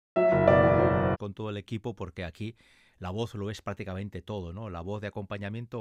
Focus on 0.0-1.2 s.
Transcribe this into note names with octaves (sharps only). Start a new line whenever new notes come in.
F#3 E5
F#1
B2 D5
E2
F#3 C5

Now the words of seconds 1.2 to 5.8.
con todo el equipo, porque aquí la voz lo es prácticamente todo, ¿no? La voz de acompañamiento,